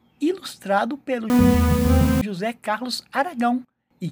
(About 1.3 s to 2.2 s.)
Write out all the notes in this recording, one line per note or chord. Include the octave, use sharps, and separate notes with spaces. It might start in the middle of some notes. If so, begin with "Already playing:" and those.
Already playing: B3
F#2 F#3 A3
E2
D#3 A3
E2 C4
D#3 A3